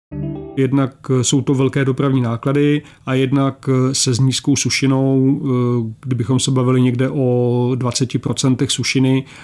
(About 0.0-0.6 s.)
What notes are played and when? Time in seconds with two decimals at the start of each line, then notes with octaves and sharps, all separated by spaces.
0.11 D2 D3 G3 D4
0.23 E4
0.35 G4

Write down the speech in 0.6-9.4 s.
jednak jsou to velké dopravní náklady a jednak se s nízkou sušinou, kdybychom se bavili někde o 20% sušiny,